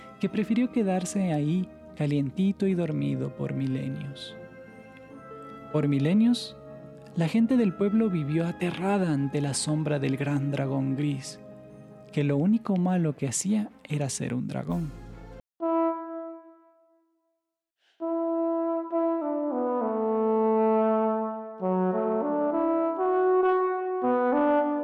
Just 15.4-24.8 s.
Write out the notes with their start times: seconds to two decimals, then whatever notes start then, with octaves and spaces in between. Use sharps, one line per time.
15.62 E4
18.02 E4
18.92 E4
19.22 D4
19.52 B3
19.82 A3
21.62 F#3
21.93 A3
22.22 D4
22.53 E4
22.98 F#4
23.43 F#4
24.03 B3
24.33 D4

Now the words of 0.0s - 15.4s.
que prefirió quedarse ahí calientito y dormido por milenios. Por milenios, la gente del pueblo vivió aterrada ante la sombra del gran dragón gris, que lo único malo que hacía era ser un dragón.